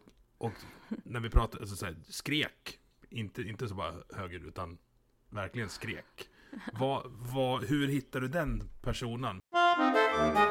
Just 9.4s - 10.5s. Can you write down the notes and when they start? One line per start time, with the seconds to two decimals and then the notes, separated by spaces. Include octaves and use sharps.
9.55 F4 F5 C6
9.78 C4 D#4
9.94 A4 C5 E5
10.12 D#2 D6
10.35 G#3 D#5 G#5